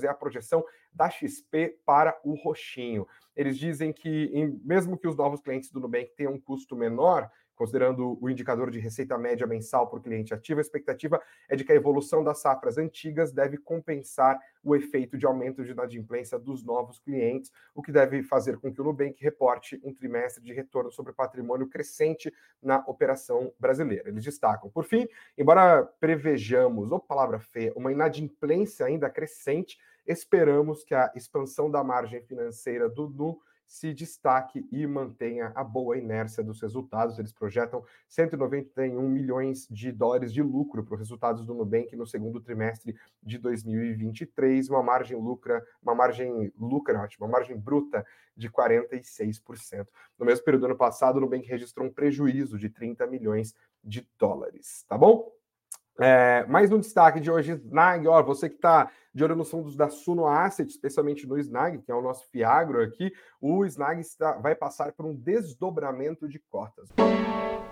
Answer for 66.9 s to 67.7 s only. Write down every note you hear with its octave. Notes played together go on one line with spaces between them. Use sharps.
G3 A3 A#3 A4 C#5 E5